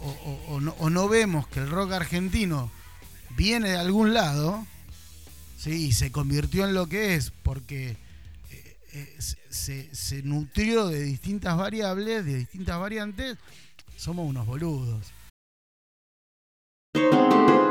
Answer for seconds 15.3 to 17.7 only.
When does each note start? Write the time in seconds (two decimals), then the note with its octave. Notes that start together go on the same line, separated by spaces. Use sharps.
16.95 D#4 C5 C#5
17.12 G#3 B3 C4
17.31 G#3 A3 G4
17.48 F4 G#4 B4 C5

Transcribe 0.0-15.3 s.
o, no, o no vemos que el rock argentino viene de algún lado, ¿sí? y se convirtió en lo que es, porque eh, eh, se- se, nutrió de distintas variables, de distintas variantes, somos unos boludos.